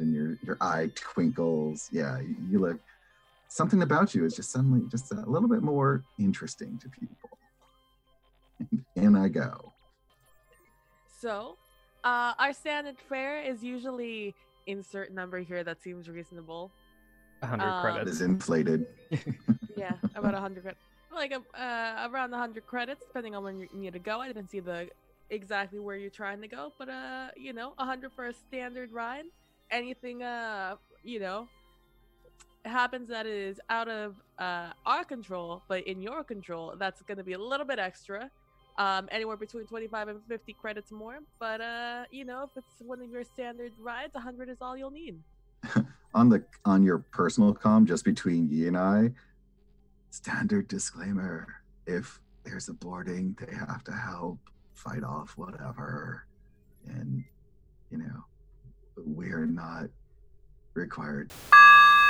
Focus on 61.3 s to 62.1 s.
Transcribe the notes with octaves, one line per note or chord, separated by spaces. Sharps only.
D6 G#6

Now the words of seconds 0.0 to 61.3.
and your your eye twinkles. Yeah, you, you look something about you is just suddenly just a little bit more interesting to people. And I go. So, uh, our standard fare is usually insert number here that seems reasonable. 100 Um, credits. is inflated. Yeah, about a hundred credits, like uh, around a hundred credits, depending on when you need to go. I didn't see the exactly where you're trying to go, but uh, you know, a hundred for a standard ride. Anything uh, you know, happens that is out of uh our control, but in your control, that's gonna be a little bit extra. Um, anywhere between 25 and 50 credits more. But uh, you know, if it's one of your standard rides, 100 is all you'll need. On the on your personal com, just between Yi and I, standard disclaimer. If there's a boarding, they have to help fight off whatever. And you know, we're not required